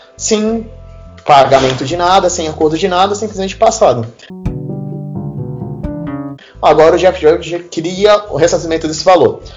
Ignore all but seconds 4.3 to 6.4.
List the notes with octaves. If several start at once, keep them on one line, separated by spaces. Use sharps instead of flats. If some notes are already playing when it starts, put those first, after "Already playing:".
Already playing: F#3
B2 D3
G3
G3
C#2
B2
C#2
E3 D4
C#3 D4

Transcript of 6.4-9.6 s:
Agora o Jeff George queria o ressarcimento desse valor.